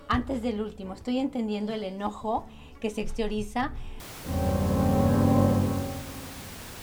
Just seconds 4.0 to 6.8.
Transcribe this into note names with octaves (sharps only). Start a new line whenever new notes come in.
F#1 E2 G2 C4 C#4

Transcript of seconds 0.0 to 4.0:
antes del último, estoy entendiendo el enojo que se exterioriza,